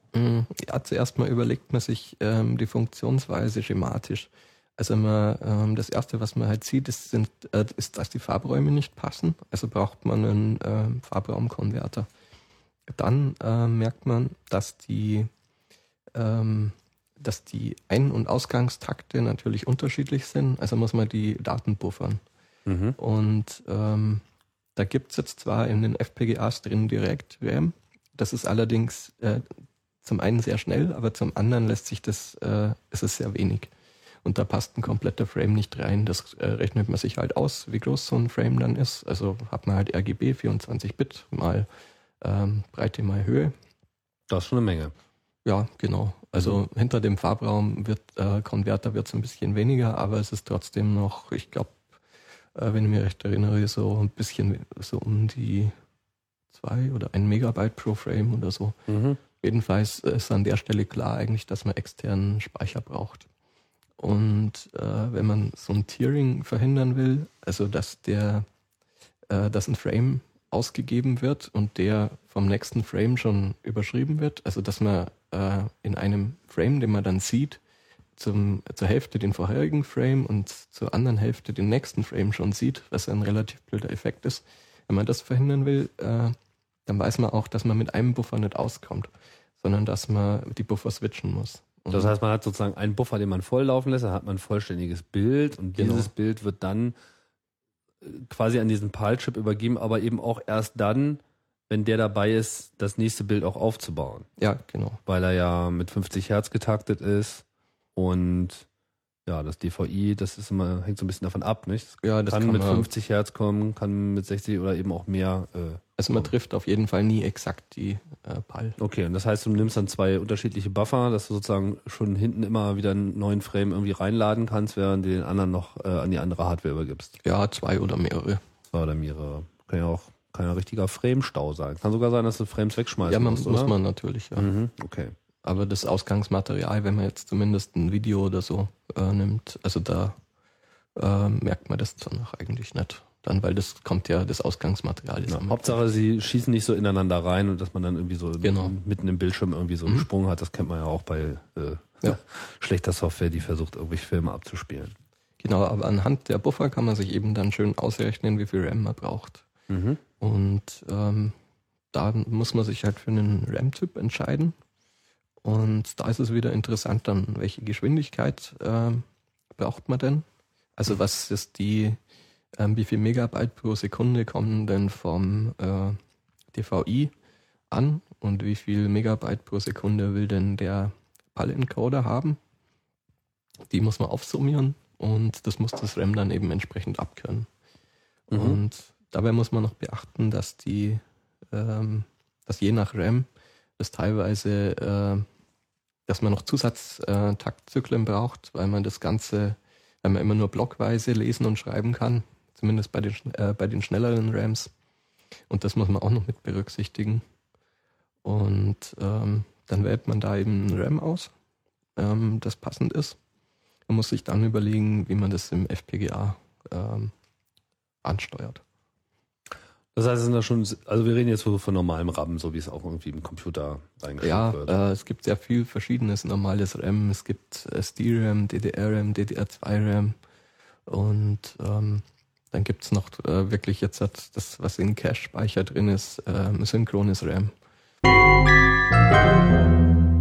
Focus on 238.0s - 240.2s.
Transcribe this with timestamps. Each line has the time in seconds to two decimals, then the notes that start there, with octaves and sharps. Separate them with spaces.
238.04 G1 C4 F#4 B5 C7
238.46 D6 G#6 A6 B6
238.91 A#1 F5 E6
239.10 G1 G4 D#5 F#5 C6 G6
239.25 F3
239.50 E2